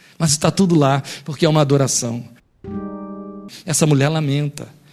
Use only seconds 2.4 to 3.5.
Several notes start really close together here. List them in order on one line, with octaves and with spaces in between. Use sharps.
G4 G#3 D#4 G3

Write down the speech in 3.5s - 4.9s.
Essa mulher lamenta.